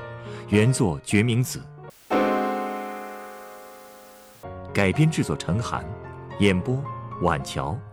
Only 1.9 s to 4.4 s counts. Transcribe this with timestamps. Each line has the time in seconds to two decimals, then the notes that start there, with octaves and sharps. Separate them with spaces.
2.10 G#3 C4 D4 D#4 F#4 A4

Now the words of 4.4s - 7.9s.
改编制作陈寒，演播晚桥、